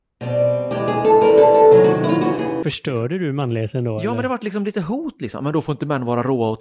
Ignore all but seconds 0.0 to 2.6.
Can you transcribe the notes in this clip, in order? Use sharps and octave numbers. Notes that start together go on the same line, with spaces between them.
B2 G3 C4
E2 B2 G#3 G4
G#4
A4
E2 B2 G3 C4 A#4
A4
A4
C3 D#3 F#3 G#4
F#4
E4
F4
D#2 C#3 E3 F#4
G#4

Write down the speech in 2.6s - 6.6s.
Förstörde du manligheten då? Ja, eller? men det var liksom lite hot liksom, men då får inte män vara råa och